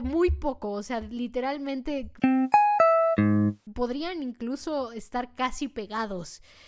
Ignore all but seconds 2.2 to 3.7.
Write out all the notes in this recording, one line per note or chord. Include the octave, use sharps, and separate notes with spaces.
C4
G#5
E5
G#2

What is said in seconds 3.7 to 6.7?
podrían incluso estar casi pegados.